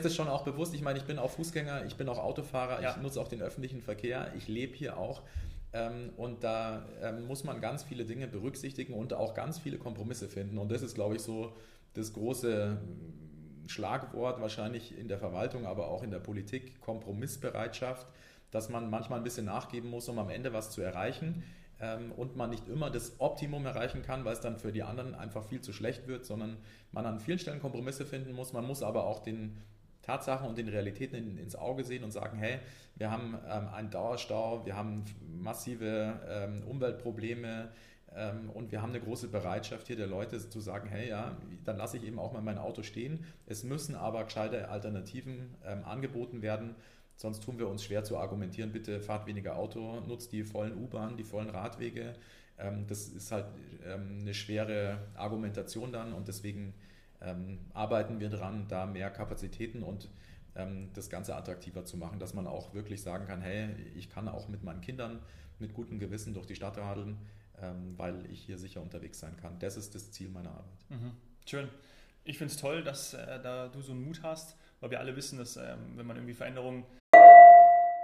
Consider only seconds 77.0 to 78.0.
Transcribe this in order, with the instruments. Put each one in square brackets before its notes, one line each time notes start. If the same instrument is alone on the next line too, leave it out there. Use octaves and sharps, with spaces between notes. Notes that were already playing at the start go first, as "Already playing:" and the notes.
[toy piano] F5